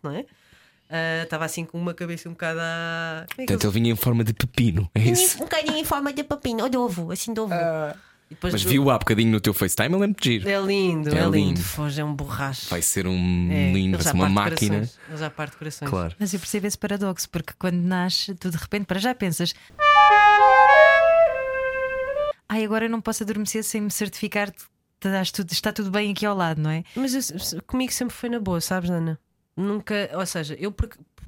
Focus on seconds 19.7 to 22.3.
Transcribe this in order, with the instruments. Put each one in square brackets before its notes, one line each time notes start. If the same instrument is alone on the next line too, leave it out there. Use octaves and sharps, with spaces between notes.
[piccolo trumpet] D5
[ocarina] G#5
[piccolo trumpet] G#4
[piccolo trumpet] C5 [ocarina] G#5
[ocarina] G5
G#5
[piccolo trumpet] C#5
[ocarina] D#5
E5
C5
C#5
D5